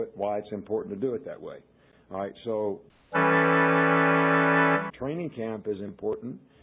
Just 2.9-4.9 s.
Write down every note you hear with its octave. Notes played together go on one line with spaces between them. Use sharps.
E3 G3 C#4 A4 B4